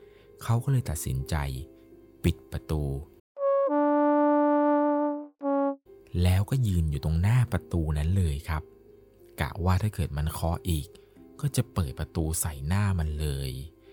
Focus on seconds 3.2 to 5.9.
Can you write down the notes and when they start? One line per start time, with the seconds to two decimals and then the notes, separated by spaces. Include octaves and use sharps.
3.39 C#5
3.68 D4
5.43 C#4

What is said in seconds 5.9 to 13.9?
แล้วก็ยืนอยู่ตรงหน้าประตูนั้นเลยครับกะว่าถ้าเกิดมันเคาะอีกก็จะเปิดประตูใส่หน้ามันเลย